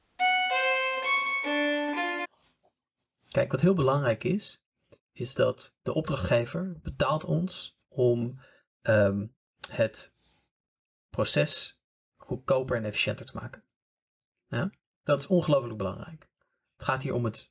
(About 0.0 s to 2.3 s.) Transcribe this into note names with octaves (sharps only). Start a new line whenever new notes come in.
F#5
C5
C#6
D4
F4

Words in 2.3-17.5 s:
Kijk, wat heel belangrijk is, is dat de opdrachtgever betaalt ons om um, het proces goedkoper en efficiënter te maken. Ja? Dat is ongelooflijk belangrijk. Het gaat hier om het